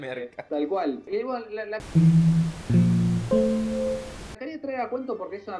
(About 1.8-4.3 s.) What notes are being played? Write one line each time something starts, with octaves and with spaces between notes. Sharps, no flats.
D#3 E3
A#2 F3
A3 C5